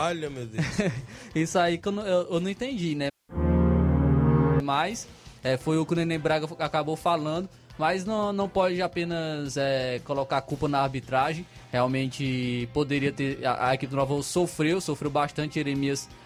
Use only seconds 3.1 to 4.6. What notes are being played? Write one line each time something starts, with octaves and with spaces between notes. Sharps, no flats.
D#2 C#3 F3
D#3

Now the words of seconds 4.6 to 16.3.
Mas é, foi o que o Neném Braga acabou falando. Mas não, não pode apenas é, colocar a culpa na arbitragem. Realmente poderia ter. A, a equipe do Nova sofreu, sofreu bastante. Jeremias